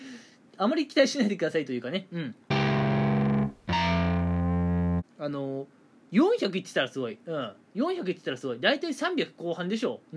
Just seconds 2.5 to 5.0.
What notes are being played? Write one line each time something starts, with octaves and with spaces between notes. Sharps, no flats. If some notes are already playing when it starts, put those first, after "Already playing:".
C#2 G4
F2 A#5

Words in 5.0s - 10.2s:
あの 400いってたらすごい、うん、400いってたらすごい。大体300後半でしょう。